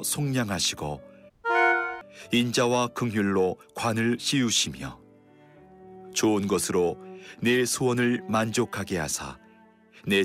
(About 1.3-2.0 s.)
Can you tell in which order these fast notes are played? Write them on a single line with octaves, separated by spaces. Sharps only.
A#4 F4 F#5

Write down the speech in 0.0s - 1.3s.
속량하시고